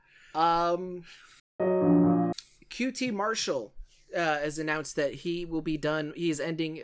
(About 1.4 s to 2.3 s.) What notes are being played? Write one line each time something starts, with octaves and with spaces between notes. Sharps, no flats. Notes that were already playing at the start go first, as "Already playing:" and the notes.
F#3 D#5
A#1
A#2